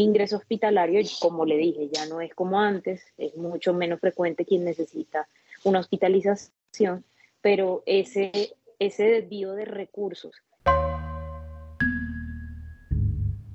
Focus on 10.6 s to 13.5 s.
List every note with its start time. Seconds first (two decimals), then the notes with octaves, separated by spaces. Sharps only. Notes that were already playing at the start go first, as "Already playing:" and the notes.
10.66 D#2 C#5 F5 C6
11.80 D#1 A#3 B3 G#6
12.91 G1 D2 G#2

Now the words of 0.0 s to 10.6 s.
ingreso hospitalario y como le dije, ya no es como antes, es mucho menos frecuente quien necesita una hospitalización, pero ese ese desvío de recursos